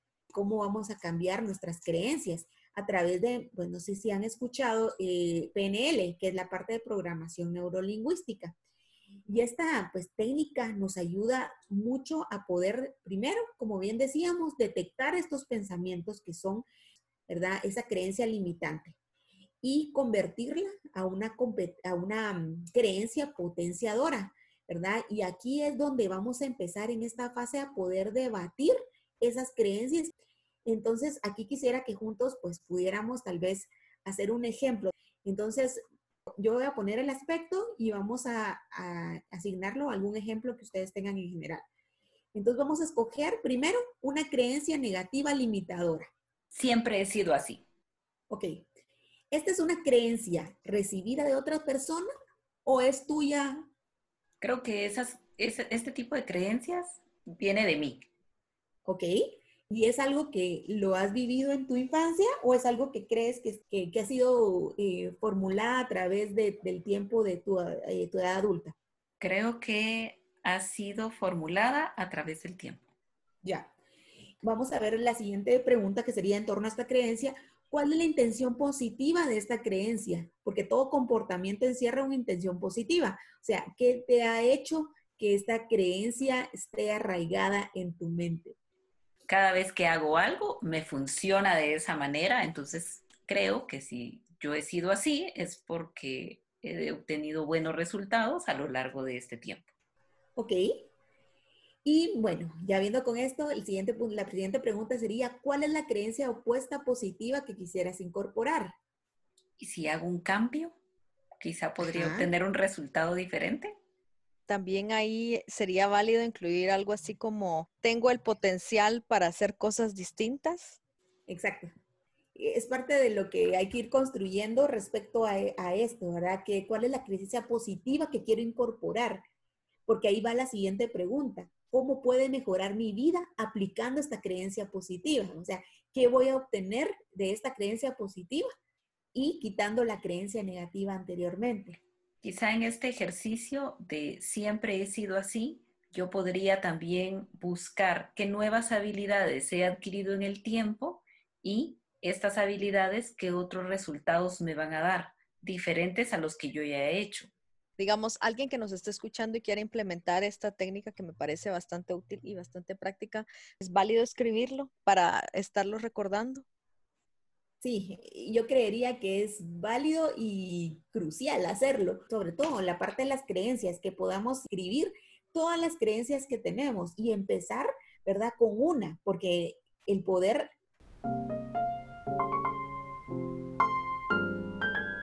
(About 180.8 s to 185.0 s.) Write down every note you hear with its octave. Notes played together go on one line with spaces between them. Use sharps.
C3 G3 A#3 F5
D#5
F5
C#3 G3 C#4 F5
C6
C#6
C6
C3 F3 C4
C6
G2 F3 G#3 C4 F6
G6
G#6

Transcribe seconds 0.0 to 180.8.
cómo vamos a cambiar nuestras creencias a través de, pues no sé si han escuchado eh, PNL, que es la parte de programación neurolingüística. Y esta pues técnica nos ayuda mucho a poder, primero, como bien decíamos, detectar estos pensamientos que son, ¿verdad? Esa creencia limitante y convertirla a una, a una mm, creencia potenciadora, ¿verdad? Y aquí es donde vamos a empezar en esta fase a poder debatir esas creencias. Entonces, aquí quisiera que juntos pues pudiéramos tal vez hacer un ejemplo. Entonces, yo voy a poner el aspecto y vamos a, a asignarlo a algún ejemplo que ustedes tengan en general. Entonces, vamos a escoger primero una creencia negativa limitadora. Siempre he sido así. Ok, ¿Esta es una creencia recibida de otra persona o es tuya? Creo que esas, este tipo de creencias viene de mí. Ok. ¿Y es algo que lo has vivido en tu infancia o es algo que crees que, que, ha sido eh, formulada a través del tiempo de tu, eh, tu edad adulta? Creo que ha sido formulada a través del tiempo. Ya. Vamos a ver la siguiente pregunta que sería en torno a esta creencia. ¿Cuál es la intención positiva de esta creencia? Porque todo comportamiento encierra una intención positiva. O sea, ¿qué te ha hecho que esta creencia esté arraigada en tu mente? Cada vez que hago algo, me funciona de esa manera, entonces creo que si yo he sido así es porque he obtenido buenos resultados a lo largo de este tiempo. Ok, y bueno, ya viendo con esto, el siguiente, la siguiente pregunta sería, ¿cuál es la creencia opuesta positiva que quisieras incorporar? ¿Y si hago un cambio? Quizá podría obtener un resultado diferente. También ahí sería válido incluir algo así como, tengo el potencial para hacer cosas distintas. Exacto. Es parte de lo que hay que ir construyendo respecto a, a esto, ¿verdad? Que, ¿Cuál es la creencia positiva que quiero incorporar? Porque ahí va la siguiente pregunta cómo puede mejorar mi vida aplicando esta creencia positiva. O sea, ¿qué voy a obtener de esta creencia positiva y quitando la creencia negativa anteriormente? Quizá en este ejercicio de siempre he sido así, yo podría también buscar qué nuevas habilidades he adquirido en el tiempo y estas habilidades qué otros resultados me van a dar, diferentes a los que yo ya he hecho digamos, alguien que nos esté escuchando y quiera implementar esta técnica que me parece bastante útil y bastante práctica, ¿es válido escribirlo para estarlo recordando? Sí, yo creería que es válido y crucial hacerlo, sobre todo en la parte de las creencias, que podamos escribir todas las creencias que tenemos y empezar, ¿verdad? Con una, porque el poder